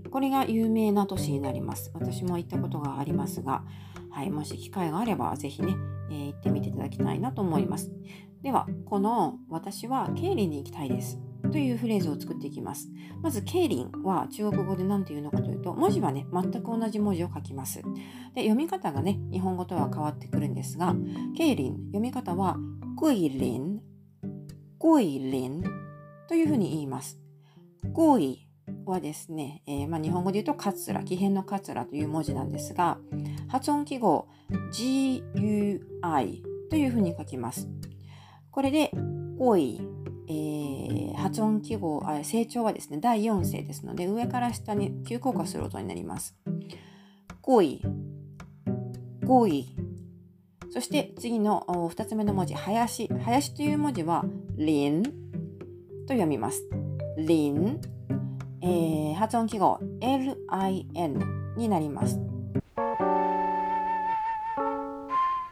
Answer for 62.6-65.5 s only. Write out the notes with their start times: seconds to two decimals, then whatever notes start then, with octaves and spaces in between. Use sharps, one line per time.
62.78 A#3 C#5 A5
63.00 F#3 D4 G4
64.57 C#4 A4
65.10 C6